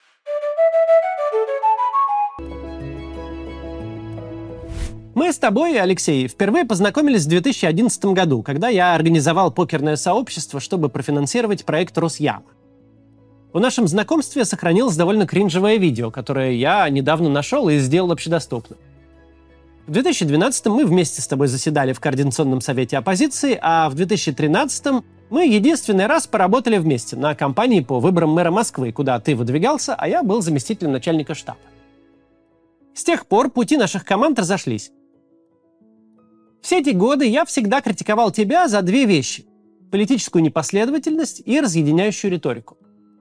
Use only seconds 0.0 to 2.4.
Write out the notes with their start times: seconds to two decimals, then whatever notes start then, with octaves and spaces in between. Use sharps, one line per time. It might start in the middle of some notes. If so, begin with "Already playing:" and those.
0.26 D5
0.41 D5
0.57 E5
0.72 E5
0.87 E5
1.02 F#5
1.17 D5
1.32 A4
1.47 C#5
1.62 A5
1.77 B5
1.93 C#6
2.07 G#5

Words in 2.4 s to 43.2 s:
Мы с тобой, Алексей, впервые познакомились в 2011 году, когда я организовал покерное сообщество, чтобы профинансировать проект «Росяма». В нашем знакомстве сохранилось довольно кринжевое видео, которое я недавно нашел и сделал общедоступным. В 2012 мы вместе с тобой заседали в Координационном совете оппозиции, а в 2013 мы единственный раз поработали вместе на кампании по выборам мэра Москвы, куда ты выдвигался, а я был заместителем начальника штаба. С тех пор пути наших команд разошлись. Все эти годы я всегда критиковал тебя за две вещи– политическую непоследовательность и разъединяющую риторику.